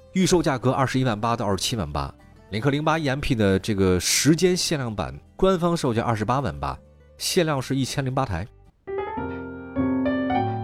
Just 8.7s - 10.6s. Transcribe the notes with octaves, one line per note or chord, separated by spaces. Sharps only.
G4
G#4
A4
F2 C3 F3 A#4
F2 C3 F3 C#5
D5
F#5
A2 F#3 G5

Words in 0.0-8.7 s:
预售价格二十一万八到二十七万八，领克零八 EMP 的这个时间限量版官方售价二十八万八，限量是一千零八台。